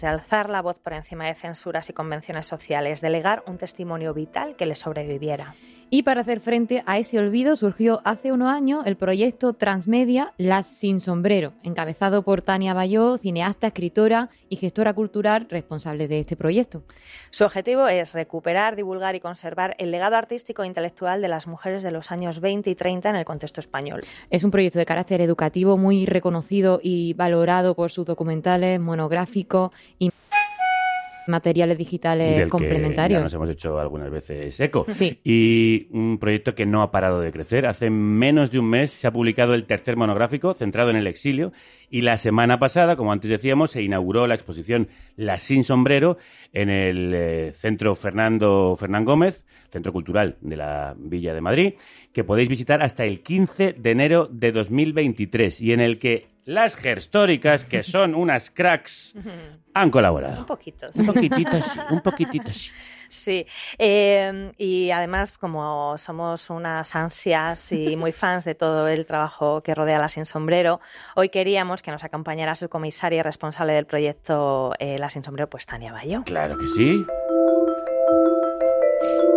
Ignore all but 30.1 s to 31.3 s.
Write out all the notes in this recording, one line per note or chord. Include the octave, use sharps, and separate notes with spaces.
G#5
F#5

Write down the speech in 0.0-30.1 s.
de alzar la voz por encima de censuras y convenciones sociales, de legar un testimonio vital que les sobreviviera. Y para hacer frente a ese olvido surgió hace unos años el proyecto transmedia Las Sin Sombrero, encabezado por Tania Bayó, cineasta, escritora y gestora cultural responsable de este proyecto. Su objetivo es recuperar, divulgar y conservar el legado artístico e intelectual de las mujeres de los años 20 y 30 en el contexto español. Es un proyecto de carácter educativo muy reconocido y valorado por sus documentales, monográficos y